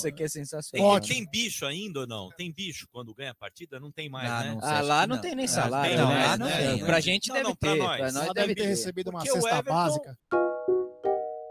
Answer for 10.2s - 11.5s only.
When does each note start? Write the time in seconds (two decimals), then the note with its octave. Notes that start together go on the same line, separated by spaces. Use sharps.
10.31 F4 B4 D#5 G#5 C#6 F6
10.68 F#4
11.04 G4 A#4 D#5 F#5